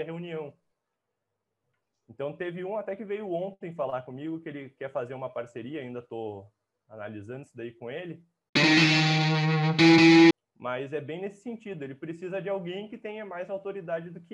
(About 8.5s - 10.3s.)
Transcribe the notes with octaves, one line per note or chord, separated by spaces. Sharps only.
D3
D#3
E3
D#3
E3
E3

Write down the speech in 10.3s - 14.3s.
mas é bem nesse sentido, ele precisa de alguém que tenha mais autoridade do que